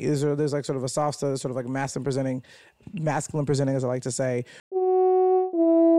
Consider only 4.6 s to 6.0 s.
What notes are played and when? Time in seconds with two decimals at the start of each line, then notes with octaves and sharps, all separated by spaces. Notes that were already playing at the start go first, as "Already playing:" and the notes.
4.73 F#4
5.54 E4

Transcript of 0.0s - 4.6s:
There's, there's like sort of a soft, sort of like masculine presenting, masculine presenting, as I like to say,